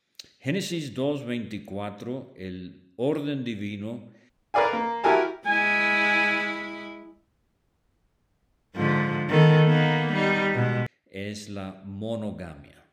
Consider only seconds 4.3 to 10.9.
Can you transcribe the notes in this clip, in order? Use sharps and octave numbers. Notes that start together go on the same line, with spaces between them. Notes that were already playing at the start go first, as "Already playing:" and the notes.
A#4 B4 D5 F5 G#5
A#3
E4 F#4 G4 A#4 G#5 A5
G#3 E4 G#5
G#2 D3 F3
D#3 B3 A4
A#3 B3 D#4
G3 D#4
B2 G#3